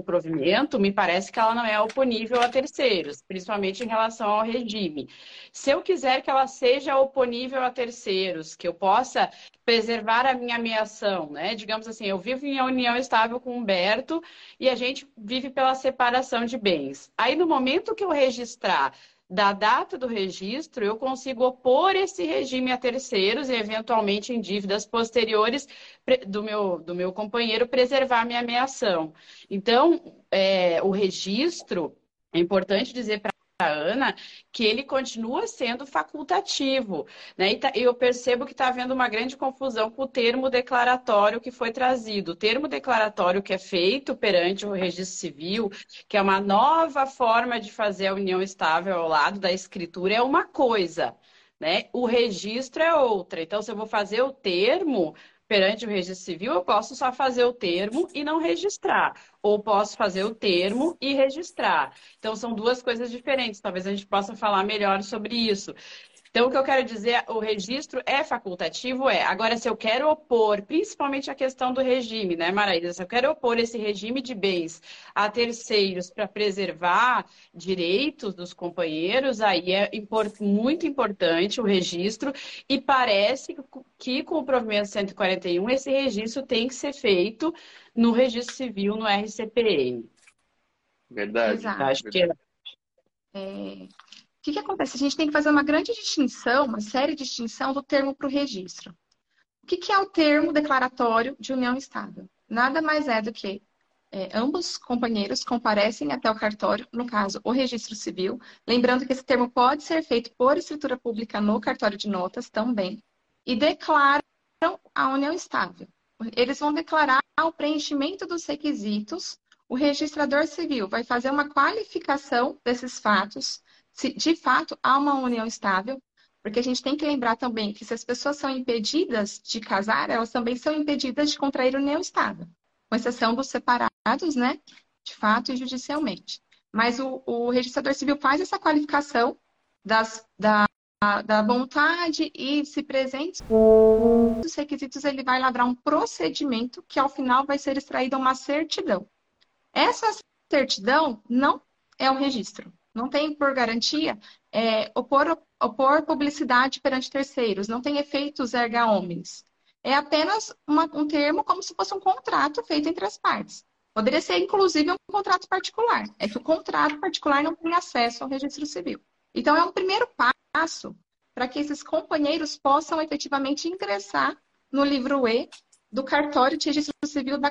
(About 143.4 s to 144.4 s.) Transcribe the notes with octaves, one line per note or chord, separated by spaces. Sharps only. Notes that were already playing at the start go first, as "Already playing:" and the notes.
A3
A#3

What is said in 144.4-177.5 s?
os requisitos, ele vai lavrar um procedimento que, ao final, vai ser extraída uma certidão. Essa certidão não é o registro. Não tem por garantia é, opor, opor publicidade perante terceiros, não tem efeitos erga omnes. É apenas uma, um termo como se fosse um contrato feito entre as partes. Poderia ser, inclusive, um contrato particular. É que o contrato particular não tem acesso ao registro civil. Então, é um primeiro passo para que esses companheiros possam efetivamente ingressar no livro E do cartório de registro civil da